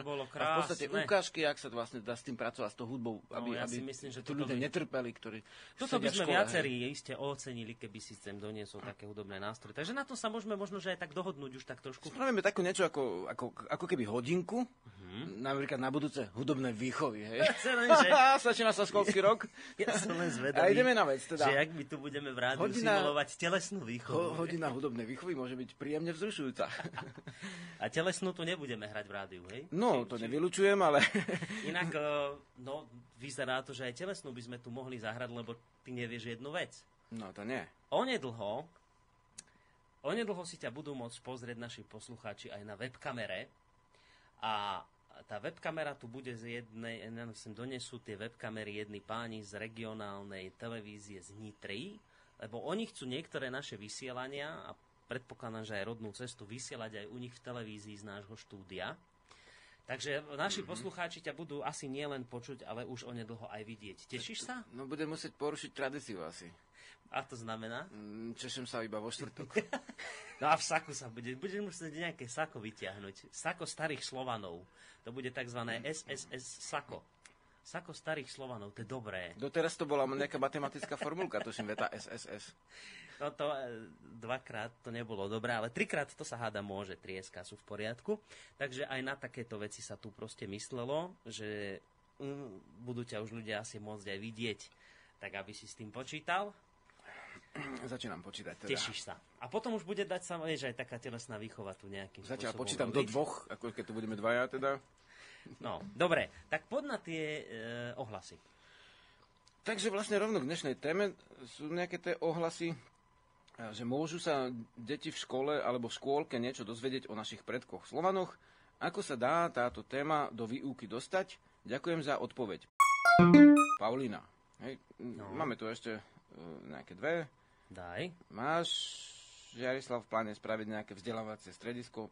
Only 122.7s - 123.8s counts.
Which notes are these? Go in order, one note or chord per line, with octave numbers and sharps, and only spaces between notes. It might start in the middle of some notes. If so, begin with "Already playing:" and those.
C#6
F5
F3
D4
D#6